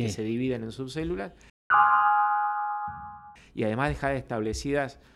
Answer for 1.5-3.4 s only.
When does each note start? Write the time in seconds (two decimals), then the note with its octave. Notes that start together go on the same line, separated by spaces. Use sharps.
1.70 G#5 C6 D6 D#6 F6 F#6